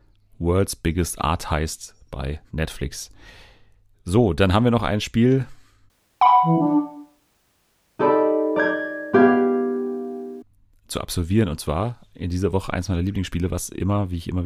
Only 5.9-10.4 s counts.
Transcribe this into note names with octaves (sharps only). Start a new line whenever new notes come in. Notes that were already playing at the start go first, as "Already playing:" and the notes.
F#5 B5
E3
D4
D#4 G4 A4 D5 B5
D5 A#5 G6 G#6
B3 G4 F5 G#6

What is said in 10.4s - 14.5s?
zu absolvieren und zwar in dieser Woche eins meiner Lieblingsspiele, was immer, wie ich immer